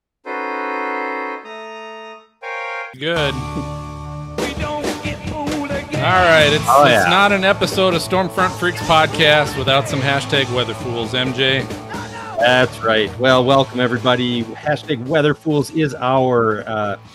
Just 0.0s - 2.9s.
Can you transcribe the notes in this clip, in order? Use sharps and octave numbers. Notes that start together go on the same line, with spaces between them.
C#4 D#4 F#4 A4 B4 C5
A3 A#5 D#6
A#4 C5 C#5 F5 G5 G#5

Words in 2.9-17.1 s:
good. All right, it's, Oh, yeah. it's not an episode of Stormfront Freaks podcast without some hashtag Weather Fools. MJ, That's right. Well, welcome everybody. Hashtag Weather Fools is our uh,